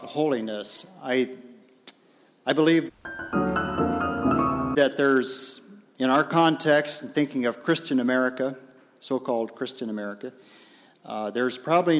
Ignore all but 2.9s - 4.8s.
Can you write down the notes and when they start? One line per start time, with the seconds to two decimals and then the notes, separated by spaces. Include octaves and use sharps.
3.05 G6
3.19 F#6
3.33 D#2 D3 F#3 D#6 F6
3.56 E6 F#6
3.78 F2 D3 F3 A#3 E6 F#6
4.00 D#6 F6
4.23 D2 C3 E3 D#6
4.31 E6
4.39 C#6 D#6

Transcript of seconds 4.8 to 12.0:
that there's, in our context, thinking of Christian America, so called Christian America, uh, there's probably